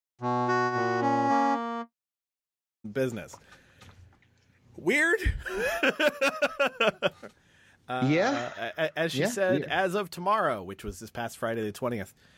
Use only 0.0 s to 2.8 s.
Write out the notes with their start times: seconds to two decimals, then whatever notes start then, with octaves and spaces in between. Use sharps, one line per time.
0.21 B2
0.48 F#4
0.75 A#2
1.02 C#4
1.29 A#3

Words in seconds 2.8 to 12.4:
the business. Weird. Uh, yeah, A- a- As she Yeah, said, weird. as of tomorrow, which was this past Friday the 20th,